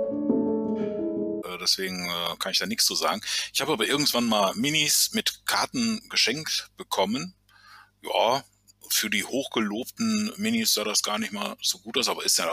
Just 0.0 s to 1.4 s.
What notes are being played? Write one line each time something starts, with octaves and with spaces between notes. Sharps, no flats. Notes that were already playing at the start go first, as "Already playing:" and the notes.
Already playing: A3 C#5
D4
A3
A4
G#3
G#3
E4
G#3